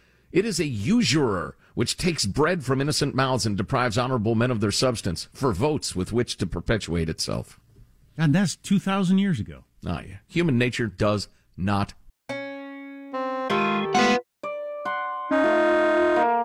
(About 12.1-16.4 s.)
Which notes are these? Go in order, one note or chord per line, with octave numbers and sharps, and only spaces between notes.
C#4
C4
D#3 G#3 F4 G4 A4
G#3 A3 B3 F4 B4 F#5
D5
F#5 C6
C#4 D#4
A3 F4
A#3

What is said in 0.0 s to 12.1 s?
It is a usurer which takes bread from innocent mouths and deprives honorable men of their substance for votes with which to perpetuate itself. And that's two thousand years ago. Ah, yeah. Human nature does not